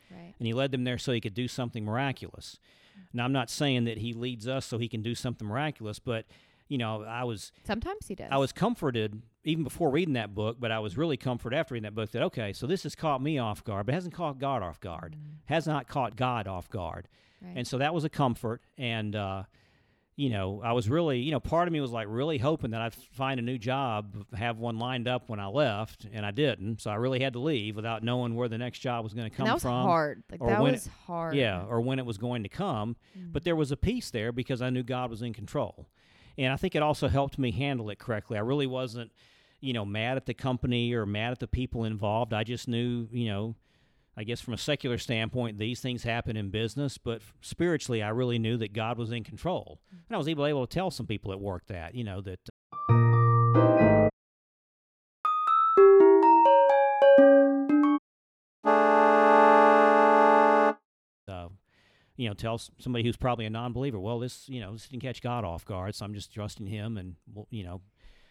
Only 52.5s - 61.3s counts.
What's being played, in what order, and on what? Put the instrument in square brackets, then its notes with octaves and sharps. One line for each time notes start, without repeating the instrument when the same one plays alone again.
[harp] D6
A#2 A#3 D#6 A#6 D7
D6
C4 D#4 E4 G4 B4 C5
G#1 A3 B6 D#7
[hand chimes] D#6
E6
G4
E4
A#5
C#5
G#5
C#5
C#4
D4
C#6
[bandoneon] A3 D4 G#4